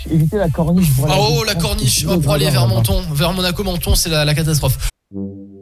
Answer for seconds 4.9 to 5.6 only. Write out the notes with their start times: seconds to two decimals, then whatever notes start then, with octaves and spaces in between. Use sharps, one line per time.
5.13 G2